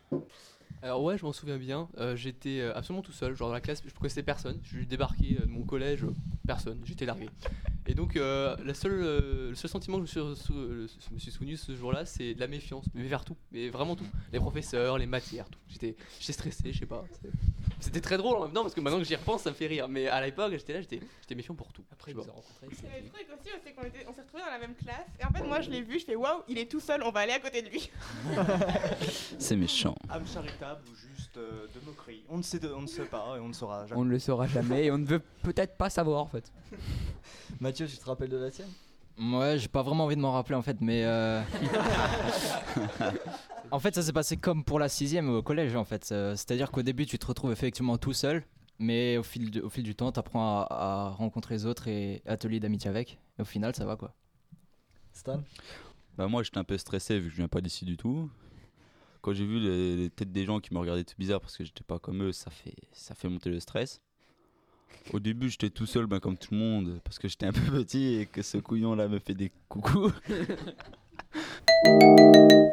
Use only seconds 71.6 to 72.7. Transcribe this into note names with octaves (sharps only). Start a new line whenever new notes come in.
E5
D#3 A3 D#4 G4 E5
F#5
E5
D#5
D#5